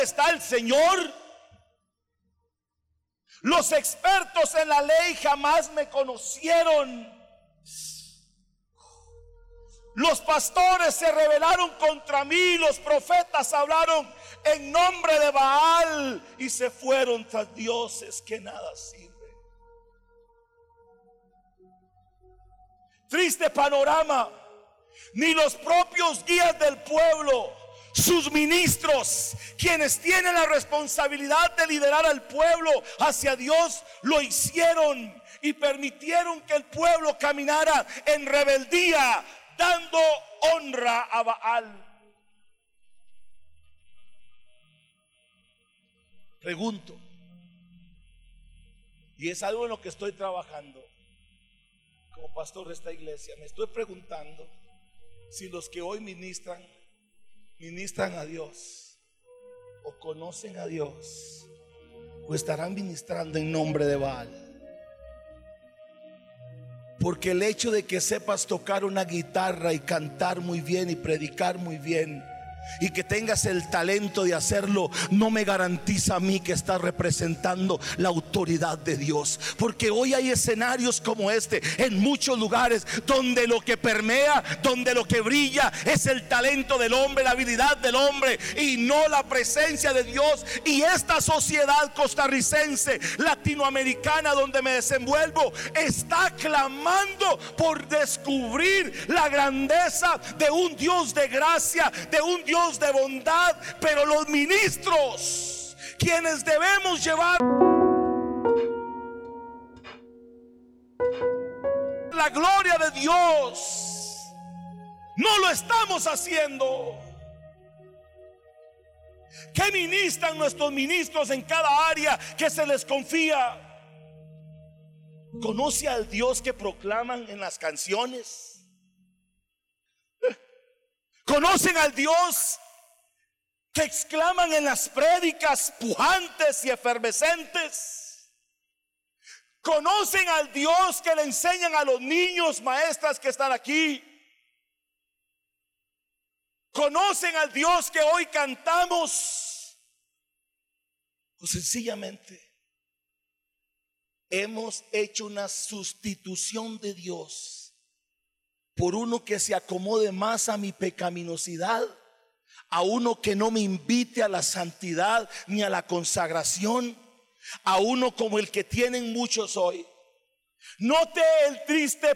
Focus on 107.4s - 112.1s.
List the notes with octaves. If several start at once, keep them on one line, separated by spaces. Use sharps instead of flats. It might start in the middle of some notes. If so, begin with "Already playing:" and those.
Already playing: B3
C#4
F#4
E4
F#4
A#4
B4
B4
C#5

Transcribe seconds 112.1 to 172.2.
la gloria de Dios, no lo estamos haciendo. ¿Qué ministran nuestros ministros en cada área que se les confía? ¿Conoce al Dios que proclaman en las canciones? ¿Conocen al Dios que exclaman en las prédicas pujantes y efervescentes. Conocen al Dios que le enseñan a los niños, maestras que están aquí. Conocen al Dios que hoy cantamos. O sencillamente hemos hecho una sustitución de Dios por uno que se acomode más a mi pecaminosidad a uno que no me invite a la santidad ni a la consagración, a uno como el que tienen muchos hoy. Note el triste